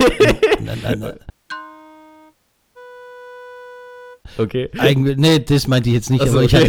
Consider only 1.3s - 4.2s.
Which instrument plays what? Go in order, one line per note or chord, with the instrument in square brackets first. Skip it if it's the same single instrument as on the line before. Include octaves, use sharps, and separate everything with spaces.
[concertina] D#4 [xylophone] C6 F#6 G6
[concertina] B4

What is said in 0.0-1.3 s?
nein, nein, nein.